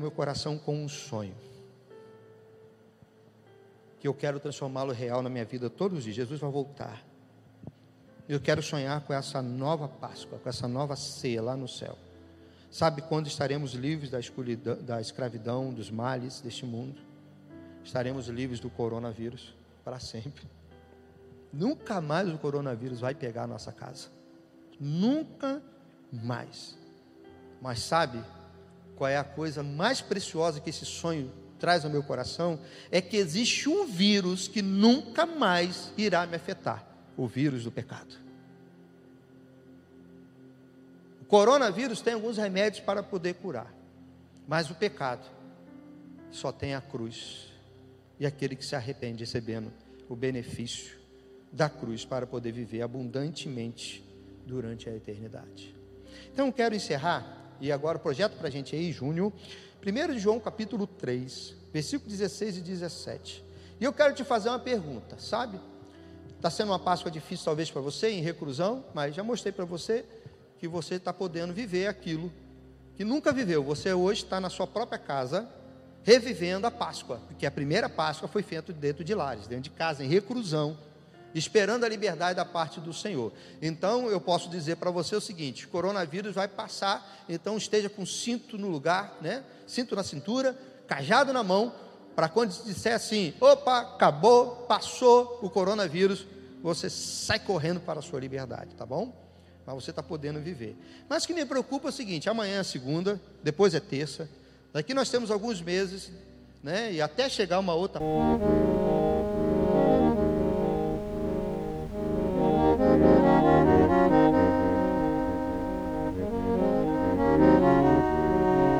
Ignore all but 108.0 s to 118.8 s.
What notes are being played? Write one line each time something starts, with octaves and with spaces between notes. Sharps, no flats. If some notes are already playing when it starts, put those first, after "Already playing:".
Already playing: D#3
D#2 A#3
D#2 G#3
F#3
D#3
D#2
D#2
F#3
D#3
C#4
D#2 C4
A#3
D#2 G#3
F#3
D#3
D#2
D#2
F#3
D#3
D#2
D#2 G#3
F#3
D#3 C4
A#3
G#3
D#2 A#3
D#2 G#3 C4
F#3 G#3 C4
D#4
D#3 A#3 C#4
D#2 C#4 F4
F#2 D#4 F#4
D#4
F#3 C#4 F4
D#3 C4 D#4
F#2 C4 D#4
F#2
F#3
D#3
F#2
F#2
F#3
D#3
F#2
G#3
F#2 A#3
F#3
G#3 C4
D#3
C4 D#4
F#2
D#2 A#3 C#4
F#3 C4 D#4
C#3 C#4 F4
D#2 D#4 F#4
D#2
F#3
C#3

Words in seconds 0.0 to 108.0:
meu coração com um sonho. Que eu quero transformá-lo real na minha vida todos os dias. Jesus vai voltar. Eu quero sonhar com essa nova Páscoa, com essa nova ceia lá no céu. Sabe quando estaremos livres da, da escravidão, dos males deste mundo? Estaremos livres do coronavírus para sempre. Nunca mais o coronavírus vai pegar a nossa casa. Nunca mais. Mas sabe qual é a coisa mais preciosa que esse sonho traz ao meu coração? É que existe um vírus que nunca mais irá me afetar o vírus do pecado. Coronavírus tem alguns remédios para poder curar, mas o pecado só tem a cruz e aquele que se arrepende recebendo o benefício da cruz para poder viver abundantemente durante a eternidade. Então quero encerrar, e agora o projeto para a gente aí, Júnior, 1 João capítulo 3, versículo 16 e 17. E eu quero te fazer uma pergunta, sabe? Está sendo uma Páscoa difícil talvez para você, em reclusão, mas já mostrei para você que você está podendo viver aquilo que nunca viveu. Você hoje está na sua própria casa, revivendo a Páscoa, porque a primeira Páscoa foi feita dentro de lares, dentro de casa, em reclusão, esperando a liberdade da parte do Senhor. Então eu posso dizer para você o seguinte: coronavírus vai passar, então esteja com cinto no lugar, né? Cinto na cintura, cajado na mão, para quando disser assim: opa, acabou, passou o coronavírus, você sai correndo para a sua liberdade, tá bom? Mas você está podendo viver. Mas o que me preocupa é o seguinte: amanhã é segunda, depois é terça, daqui nós temos alguns meses, né, e até chegar uma outra